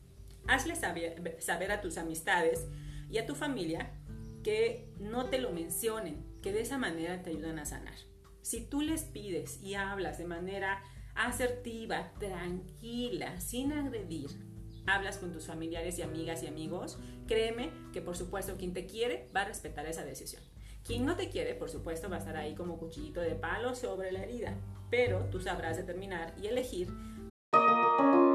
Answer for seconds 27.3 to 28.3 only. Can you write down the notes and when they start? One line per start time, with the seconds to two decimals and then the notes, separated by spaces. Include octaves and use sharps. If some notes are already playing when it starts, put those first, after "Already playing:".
27.53 A#3 D#5
27.68 A#3
27.83 A#3
27.98 C#4
28.13 F4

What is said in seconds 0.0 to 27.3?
Hazle saber, a tus amistades y a tu familia que no te lo mencionen, que de esa manera te ayudan a sanar. Si tú les pides y hablas de manera asertiva, tranquila, sin agredir, hablas con tus familiares y amigas y amigos, créeme que por supuesto quien te quiere va a respetar esa decisión. Quien no te quiere, por supuesto, va a estar ahí como cuchillito de palo sobre la herida, pero tú sabrás determinar y elegir